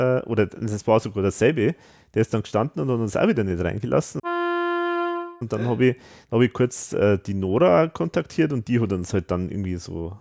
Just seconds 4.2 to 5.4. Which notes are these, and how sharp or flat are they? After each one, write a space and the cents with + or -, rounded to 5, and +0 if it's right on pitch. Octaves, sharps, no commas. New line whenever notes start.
F4 -15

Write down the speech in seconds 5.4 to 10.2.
Und dann habe ich, hab ich kurz äh, die Nora kontaktiert und die hat uns halt dann irgendwie so